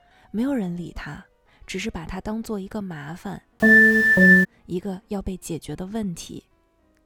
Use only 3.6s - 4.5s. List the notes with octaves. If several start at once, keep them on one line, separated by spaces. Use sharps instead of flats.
A3 A6
A6
F#3 A6